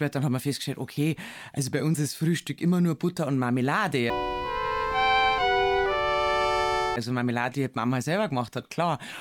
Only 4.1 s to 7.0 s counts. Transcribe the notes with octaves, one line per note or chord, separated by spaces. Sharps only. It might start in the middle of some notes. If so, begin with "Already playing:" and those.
Already playing: D4 F#4 B4
A4 C5
G5
G4 B4 F#5
F#4 A4 D5